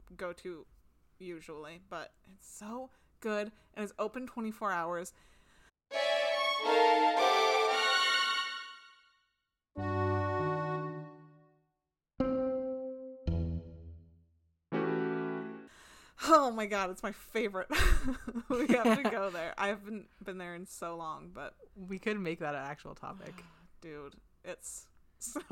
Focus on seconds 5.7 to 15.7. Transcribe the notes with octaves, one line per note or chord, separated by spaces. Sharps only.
C#5 D5 E5 G#5
C#6
D#4 A4 A#4 F5 A5
G4 A4 C5 E5 F#5 D6
C#6 F6 F#6 A#6
G2 D4 F#4
D#3
C4
E2
E3 A3 C#4 F#4 G4 B4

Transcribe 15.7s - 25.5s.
Oh my god, it's my favorite. we have to go there. I haven't been there in so long, but We could make that an actual topic. dude, it's so